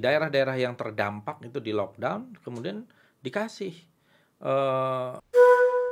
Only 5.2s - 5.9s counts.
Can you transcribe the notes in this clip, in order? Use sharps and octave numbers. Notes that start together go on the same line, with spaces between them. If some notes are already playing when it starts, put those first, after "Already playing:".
B4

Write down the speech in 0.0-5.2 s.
daerah-daerah yang terdampak itu di lockdown, kemudian dikasih eh,